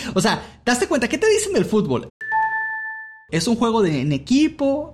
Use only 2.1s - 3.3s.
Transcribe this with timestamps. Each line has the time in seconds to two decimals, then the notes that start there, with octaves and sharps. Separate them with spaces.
2.21 A6
2.32 A5
2.43 A6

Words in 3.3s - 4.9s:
Es un juego de, en equipo.